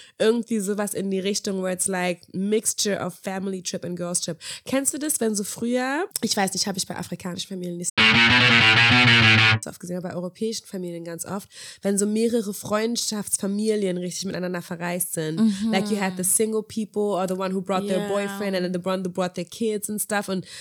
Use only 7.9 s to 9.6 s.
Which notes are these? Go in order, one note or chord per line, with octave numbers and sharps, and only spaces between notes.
A2
A#2
B2
B2
A#2
A2
A#2
B2
A#2
A2
A2